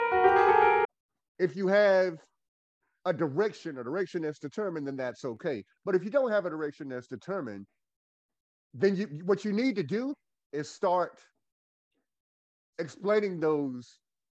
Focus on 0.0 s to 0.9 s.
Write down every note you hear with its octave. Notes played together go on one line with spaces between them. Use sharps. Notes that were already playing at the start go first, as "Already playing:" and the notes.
Already playing: A#4 B4
F#4
G4
G#4
A4
A#4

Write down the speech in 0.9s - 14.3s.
if you have a direction, a direction that's determined, then that's okay. But if you don't have a direction that's determined, then you what you need to do is start explaining those